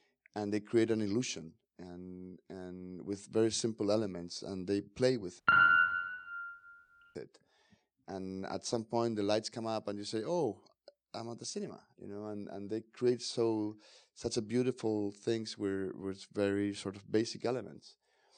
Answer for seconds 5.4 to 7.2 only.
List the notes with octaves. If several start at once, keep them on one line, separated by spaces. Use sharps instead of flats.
F6 F#6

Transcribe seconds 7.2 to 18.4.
it. And at some point, the lights come up, and you say, "Oh, I'm at the cinema," you know, and and they create so such a beautiful things where with very sort of basic elements